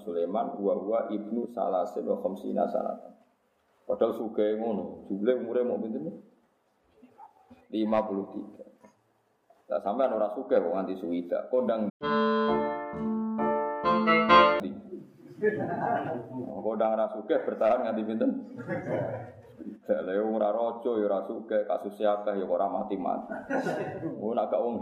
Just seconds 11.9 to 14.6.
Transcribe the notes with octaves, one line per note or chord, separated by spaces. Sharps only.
D3 A3
D4 F4 A4 D5
A3
D4 F4 A4 D5
F3 A3
E3
F3 D4 F4 A4 D5